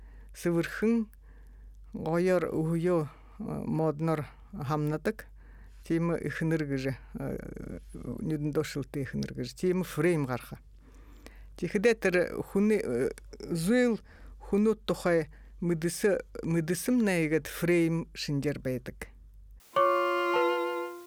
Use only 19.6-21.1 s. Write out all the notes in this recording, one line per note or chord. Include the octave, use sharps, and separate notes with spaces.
F4 C#5 C#6 D6
B4 A5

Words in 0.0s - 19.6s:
сэвэрхэн гоёр өгөө моднор гэж нүдэн дошилтэй ихнэр гэж тийм фрейм гарха. Тэгэхдээ тэр хүний зүйл хүнүүд тухай мэдэс мэдэсэм нэгэд фрейм шинжэр байдаг.